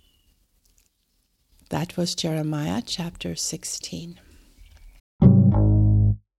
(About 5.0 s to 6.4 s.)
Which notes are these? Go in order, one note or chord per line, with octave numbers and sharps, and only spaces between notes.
G#2 C3 F#3 G3
G#1 G#2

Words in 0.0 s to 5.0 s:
That was Jeremiah chapter 16.